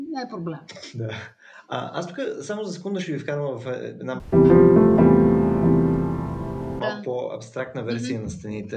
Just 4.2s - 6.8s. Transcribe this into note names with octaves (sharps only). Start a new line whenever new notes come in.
E2 C3 E3 G3
F3
G3
A3
E2 C3 E3 G3
E2 C3 E3